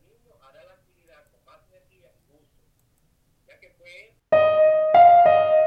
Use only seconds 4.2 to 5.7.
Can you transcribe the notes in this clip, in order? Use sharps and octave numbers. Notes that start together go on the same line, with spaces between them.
D#5
F5
D#5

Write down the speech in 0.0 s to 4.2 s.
niño hará la actividad con más energía y gusto, ya que fue él